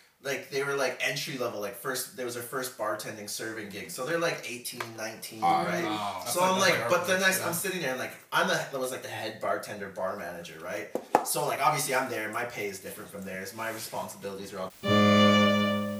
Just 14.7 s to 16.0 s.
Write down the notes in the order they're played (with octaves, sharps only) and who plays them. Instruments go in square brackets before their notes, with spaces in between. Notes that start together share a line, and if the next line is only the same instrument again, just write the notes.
[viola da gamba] G#2 D5